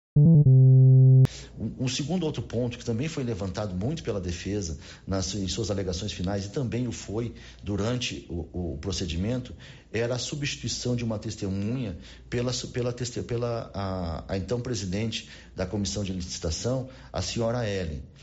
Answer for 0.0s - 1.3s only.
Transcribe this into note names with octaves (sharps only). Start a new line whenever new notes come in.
D3
E3
D3
C3